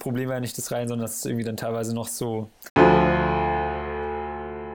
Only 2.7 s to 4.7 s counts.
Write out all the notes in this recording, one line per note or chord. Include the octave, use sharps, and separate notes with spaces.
D2 D3 F3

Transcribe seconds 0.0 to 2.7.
Problem war ja nicht das Rein, sondern dass es irgendwie dann teilweise noch so,